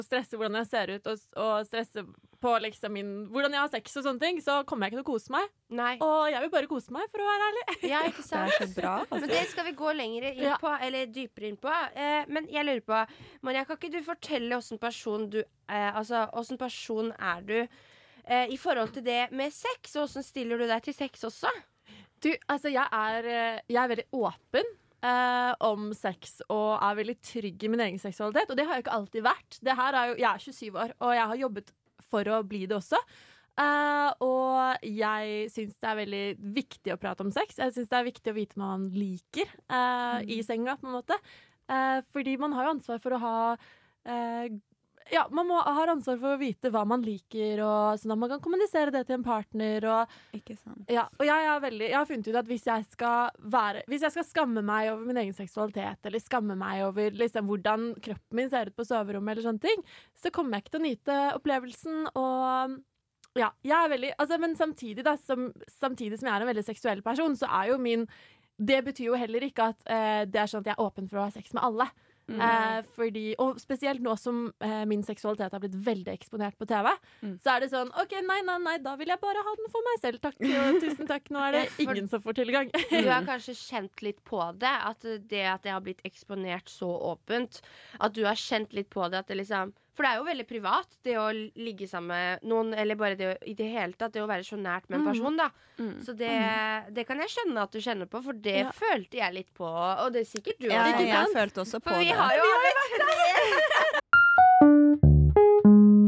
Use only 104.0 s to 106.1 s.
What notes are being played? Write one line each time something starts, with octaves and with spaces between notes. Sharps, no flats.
F6
F#5
D4
D2
G#4
G#3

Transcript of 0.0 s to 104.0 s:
stresse hvordan jeg ser ut, og, og stresse på liksom min, hvordan jeg har sex og sånne ting, så kommer jeg ikke til å kose meg. Nei. Og jeg vil bare kose meg, for å være ærlig. Ja, ikke Det er så bra. Men Altså. det skal vi gå lenger inn Ja. på, eller dypere inn på. Eh, men jeg lurer på, Maria, kan ikke du fortelle åssen person du eh, Altså, åssen person er du eh, i forhold til det med sex? Og åssen stiller du deg til sex også? Du, altså jeg er, eh, jeg er veldig åpen eh, om sex og er veldig trygg i min egen seksualitet. Og det har jeg ikke alltid vært. Det her er jo, jeg er 27 år, og jeg har jobbet for å bli det også. Eh, og jeg syns det er veldig viktig å prate om sex. Jeg syns det er viktig å vite hva man liker eh, i senga, på en måte. Eh, fordi man har jo ansvar for å ha eh, ja, man må, har ansvar for å vite hva man liker, og sånn at man kan kommunisere det til en partner. Og Ikke sant. ja, og jeg, veldig, jeg har funnet ut at hvis jeg være Hvis jeg skal skamme meg over min egen seksualitet, eller skamme meg over liksom, hvordan kroppen min ser ut på soverommet, eller sånne ting, så kommer jeg ikke til å nyte opplevelsen. Og ja, jeg er veldig altså, Men samtidig, da, som, samtidig som jeg er en veldig seksuell person, så er jo min Det betyr jo heller ikke at eh, det er sånn at jeg er åpen for å ha sex med alle. Eh, fordi, og spesielt nå som eh, min seksualitet har blitt veldig eksponert på TV, så er det sånn OK, nei, nei, nei, da vil jeg bare ha den for meg selv, takk. Og tusen takk. Nå er det ingen som får tilgang. Du har kanskje kjent litt på det, at det at det har blitt eksponert så åpent. At du har kjent litt på det at det liksom For det er jo veldig privat, det å ligge sammen med noen, eller bare det å, i det hele tatt, det å være så nært med en person, da. Så det, det kan jeg skjønne at du kjenner på, for det Ja. følte jeg litt på. Og det er sikkert du Ja, også. jeg, jeg følte også på For vi det. har jo alle tre